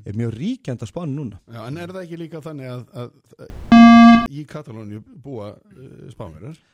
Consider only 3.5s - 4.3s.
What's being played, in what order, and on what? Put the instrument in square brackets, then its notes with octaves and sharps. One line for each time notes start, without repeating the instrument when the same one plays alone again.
[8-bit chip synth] A#3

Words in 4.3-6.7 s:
í Katalóni búa uh, spánverðar?